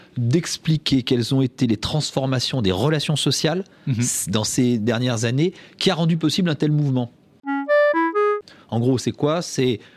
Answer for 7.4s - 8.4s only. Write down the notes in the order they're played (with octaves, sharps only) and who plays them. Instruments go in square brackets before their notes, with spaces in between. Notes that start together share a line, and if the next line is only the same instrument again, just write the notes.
[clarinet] C#4
D5
E4
G#4